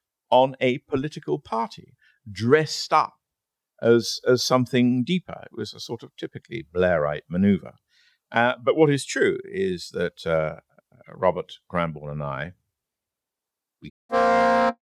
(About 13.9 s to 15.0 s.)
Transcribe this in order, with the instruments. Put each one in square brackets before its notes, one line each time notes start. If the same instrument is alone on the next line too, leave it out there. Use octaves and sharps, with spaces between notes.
[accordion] A#3 C4